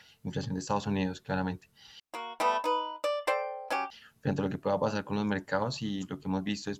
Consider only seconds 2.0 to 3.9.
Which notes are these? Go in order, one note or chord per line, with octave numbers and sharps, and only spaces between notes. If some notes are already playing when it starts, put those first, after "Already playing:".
A#3 F#4
G3 A3 B3
D#4 B4
D5
A4 C5 D5 G5
F#3 C#4 G4